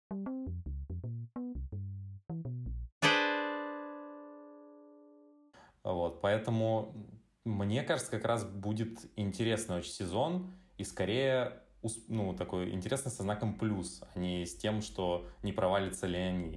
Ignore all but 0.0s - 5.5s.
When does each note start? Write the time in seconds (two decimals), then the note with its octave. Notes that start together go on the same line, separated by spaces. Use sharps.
0.11 G3
0.26 C4
0.47 F2
0.66 C#2
0.90 F2
1.04 A#2
1.36 B3
1.55 C2
1.72 G2
2.30 E3
2.45 B2
2.66 A#1
3.02 D4 G#4 B4 C5 D5